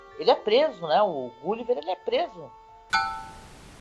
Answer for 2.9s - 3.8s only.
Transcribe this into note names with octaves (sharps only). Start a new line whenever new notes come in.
G5 A5 E6 F#6